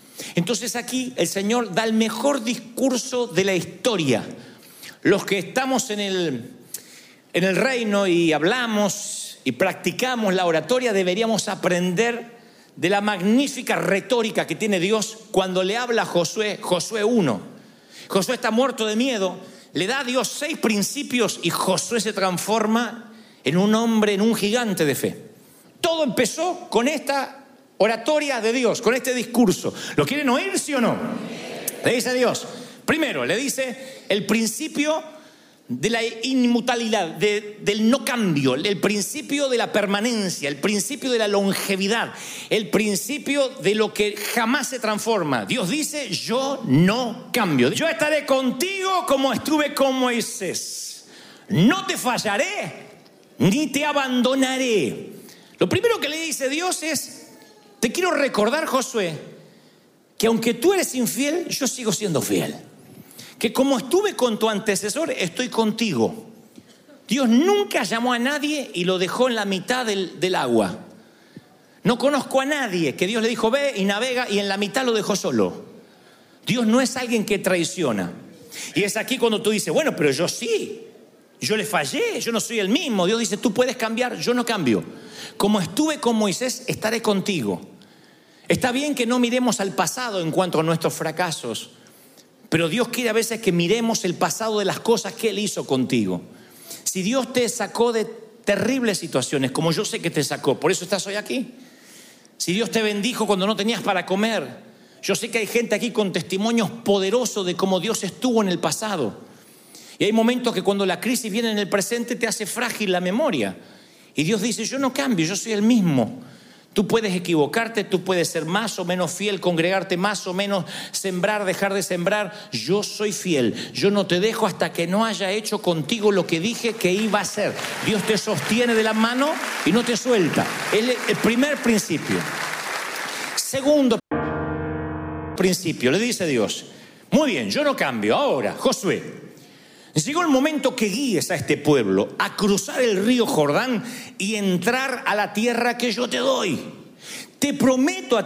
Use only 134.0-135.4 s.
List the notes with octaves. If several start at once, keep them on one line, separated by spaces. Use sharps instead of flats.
F1 D#2 D#3 A#3 D#4